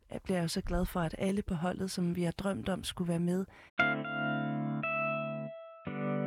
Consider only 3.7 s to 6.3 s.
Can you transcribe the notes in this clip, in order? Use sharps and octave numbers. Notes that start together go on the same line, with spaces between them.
D3 A3 C4 E4 F5
F5
E5
D3 G3 B3 D4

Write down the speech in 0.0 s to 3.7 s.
bliver jeg jo så glad for, at alle på holdet, som vi har drømt om, skulle være med,